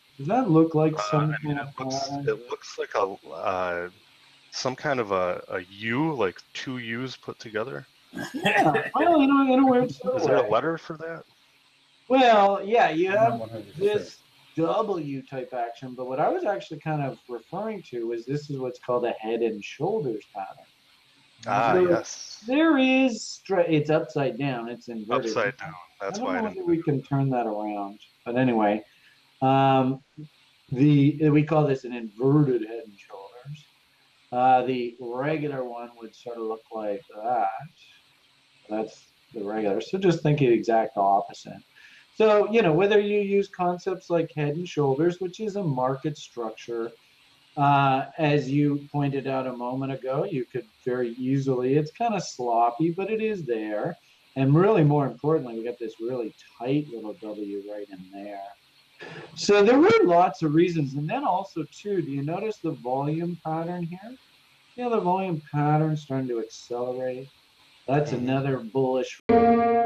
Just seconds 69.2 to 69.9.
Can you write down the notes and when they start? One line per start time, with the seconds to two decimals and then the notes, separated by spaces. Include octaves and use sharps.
69.29 A#3